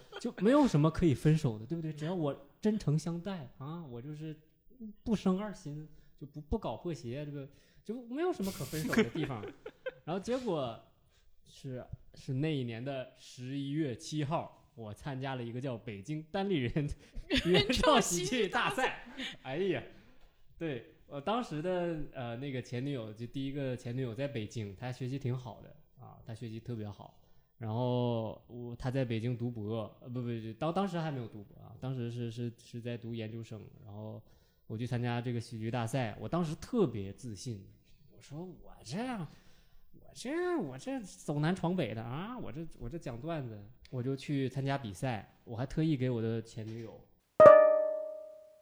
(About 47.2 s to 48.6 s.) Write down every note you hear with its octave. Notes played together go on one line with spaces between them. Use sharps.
D#5
D5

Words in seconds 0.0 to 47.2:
就没有什么可以分手的，对不对？只要我真诚相待啊，我就是不生二心，就不不搞破鞋，这个就没有什么可分手的地方。然后结果是是那一年的十一月七号，我参加了一个叫北京单立人原创喜剧大赛。哎呀，对我当时的呃那个前女友，就第一个前女友在北京，她学习挺好的啊，她学习特别好。然后我她在北京读博，呃不不不，当当时还没有读博啊，当时是是是在读研究生。然后我去参加这个喜剧大赛，我当时特别自信，我说我这样，我这我这走南闯北的啊，我这我这讲段子，我就去参加比赛，我还特意给我的前女友